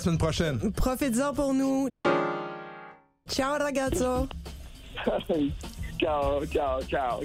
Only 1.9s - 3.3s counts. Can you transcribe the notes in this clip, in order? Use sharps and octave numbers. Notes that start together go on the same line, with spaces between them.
D#3 F3 G#3 C#4 D4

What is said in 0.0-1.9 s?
semaine prochaine. Profites-en pour nous.